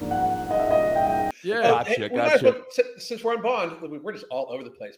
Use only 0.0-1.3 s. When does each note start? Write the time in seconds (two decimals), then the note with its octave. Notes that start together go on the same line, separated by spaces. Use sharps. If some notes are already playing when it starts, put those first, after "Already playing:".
Already playing: G#2 F3 A#3 D4
0.11 F#5
0.51 D#5
0.60 E5
0.71 D#5
0.96 G5
1.07 G5